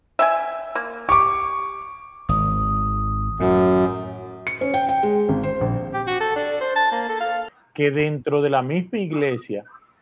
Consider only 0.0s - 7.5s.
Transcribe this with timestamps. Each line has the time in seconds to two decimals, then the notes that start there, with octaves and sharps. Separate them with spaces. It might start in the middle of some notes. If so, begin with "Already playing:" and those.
0.19 E5 G5 G#5
0.75 A#3
1.09 G4 C#6 D6
2.29 G#1 D#6
3.40 F#2 A2
4.47 C#7
4.61 C#4
4.74 G5
4.89 G5
5.03 G#3
5.29 G#1
5.43 C5
5.61 A#1
5.94 G4
6.07 F#4
6.20 A4
6.36 D4
6.61 C5
6.76 A5
6.92 A#3
7.09 A4
7.21 F5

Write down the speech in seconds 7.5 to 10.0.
que dentro de la misma iglesia,